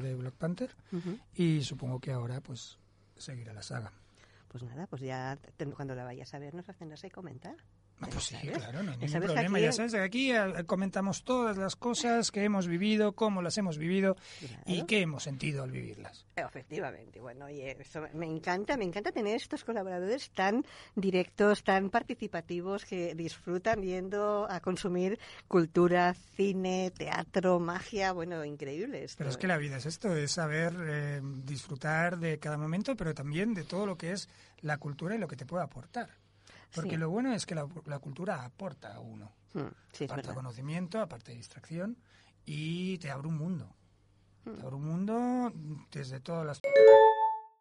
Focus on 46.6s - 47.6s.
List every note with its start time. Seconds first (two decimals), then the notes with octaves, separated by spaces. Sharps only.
46.64 C#5
46.76 A4
46.87 A5